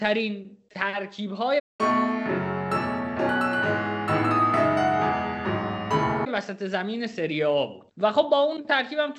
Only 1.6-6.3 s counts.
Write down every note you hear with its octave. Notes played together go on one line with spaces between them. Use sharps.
B1 B2 A3 C#6
F#2 C#3 F#3
E2 B2 A3 C#4 E6
B1 B2 F#3 C#4
F#6
E6
F#6
G#2 E3 G#3 C#4
A1 A2 E3 B3 D#4 E6
E6
D#6
F#2 C#3 G#3 D#4 E5
F#5
E2 B2 G#3
A1 G#2 F#3
E1 D#2 C#3 E3 A3 B5